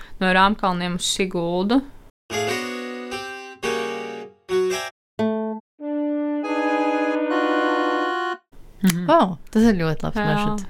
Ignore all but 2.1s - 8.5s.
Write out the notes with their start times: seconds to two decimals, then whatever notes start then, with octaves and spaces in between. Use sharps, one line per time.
2.30 A2 D4 G#4 F5
2.47 B3 D4 F#4 C5 C#5 D#5
3.11 C4 G4
3.63 C#3 G3 A#3 C#4 F#4 G4
4.49 F#3 F#4
4.70 C5 D5 E5 G5 G#5 A#5
5.19 A3
5.81 D4
6.43 D4 D#4 G#4 B4 G#5
7.30 F4 F#4 F#6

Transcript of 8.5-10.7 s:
Mm -hmm. oh, tas ir ļoti labs maršruts.